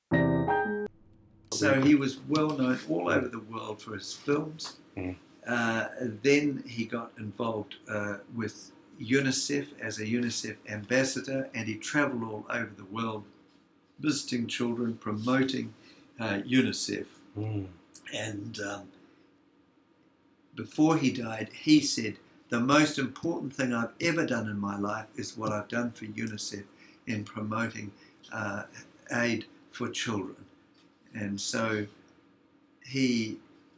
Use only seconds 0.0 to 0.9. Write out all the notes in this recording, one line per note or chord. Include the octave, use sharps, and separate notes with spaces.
E2 C3 D5 A#6
G#4 G5 A#5 G6
G#3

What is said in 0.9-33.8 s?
So he was well known all over the world for his films. Mm. Uh, then he got involved uh, with UNICEF as a UNICEF ambassador, and he travelled all over the world visiting children, promoting uh, UNICEF. Mm. And um, before he died, he said, The most important thing I've ever done in my life is what I've done for UNICEF in promoting uh, aid for children. And so he,